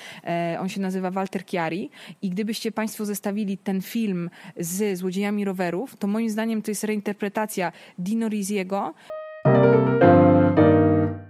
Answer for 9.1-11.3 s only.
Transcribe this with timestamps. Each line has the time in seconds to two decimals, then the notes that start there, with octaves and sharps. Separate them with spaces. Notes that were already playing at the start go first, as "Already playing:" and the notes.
Already playing: D#5
9.45 C3 G3 A#3 D#5
9.55 D5
9.63 A#4
9.73 A4
9.87 A#4
10.01 G2 D3 F3 C4 F4 C5
10.57 G2 D#3 A#3 D#4 D5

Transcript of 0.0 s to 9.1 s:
E, on się nazywa Walter Chiari i gdybyście Państwo zestawili ten film z Złodziejami Rowerów, to moim zdaniem to jest reinterpretacja Dino Riziego,